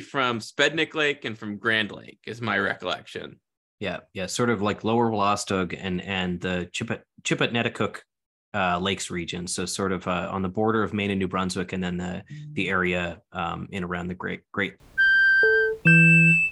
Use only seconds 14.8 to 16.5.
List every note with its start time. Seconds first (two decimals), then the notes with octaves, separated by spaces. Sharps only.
14.98 G6
15.43 A4
15.86 E3 G6 E7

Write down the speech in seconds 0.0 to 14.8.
from spednic lake and from grand lake is my recollection yeah, yeah, sort of like Lower Wolastoq and and the Chipet Chiputneticook uh, Lakes region. So sort of uh, on the border of Maine and New Brunswick, and then the the mm. area um, in around the Great Great